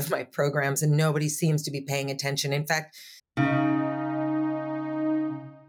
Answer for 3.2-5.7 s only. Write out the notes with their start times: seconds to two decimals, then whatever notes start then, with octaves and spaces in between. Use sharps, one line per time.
3.37 C#3 D#4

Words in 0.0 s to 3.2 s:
of my programs and nobody seems to be paying attention. In fact,